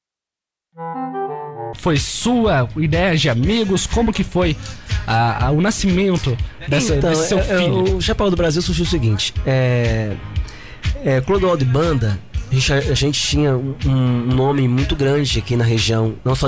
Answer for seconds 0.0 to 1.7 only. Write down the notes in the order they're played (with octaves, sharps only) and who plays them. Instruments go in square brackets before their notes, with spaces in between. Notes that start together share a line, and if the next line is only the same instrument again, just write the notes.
[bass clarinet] E3
C4
G4
D3
A#2